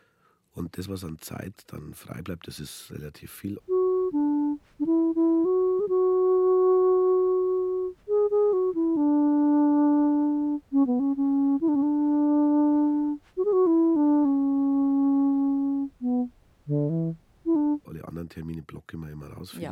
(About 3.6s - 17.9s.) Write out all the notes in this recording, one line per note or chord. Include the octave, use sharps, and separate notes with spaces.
F#4
D4
D4
E4
E4
F#4
G#4
F#4
G#4
G#4
F#4
E4
D4
C#4
B3
C#4
C#4
E4
D4
C#4
D4
F#4
G#4
F#4
E4
D4
C#4
B3
D3
E3
E4
D4